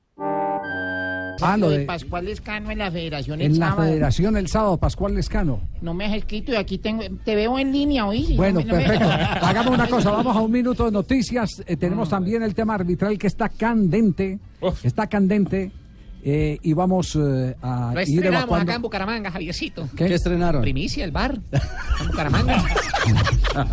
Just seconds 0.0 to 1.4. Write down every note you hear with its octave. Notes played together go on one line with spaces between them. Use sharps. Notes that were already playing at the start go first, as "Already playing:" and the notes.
D#3 G3 D4 G4
F#2 G6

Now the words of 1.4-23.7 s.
ah, lo de de- Pascual Lescano en la federación el En la sábado. federación el sábado, Pascual Lescano. No me has escrito y aquí tengo, te veo en línea, ¿oí? Bueno, No me- no me- perfecto. Hagamos una cosa, vamos a un minuto de noticias. Eh, tenemos también el tema arbitral que está candente. Está candente. eh, y vamos eh, a Lo ir estrenamos evacuando. acá en Bucaramanga, Javiercito. ¿Qué? ¿Qué estrenaron? Primicia, el bar. En Bucaramanga.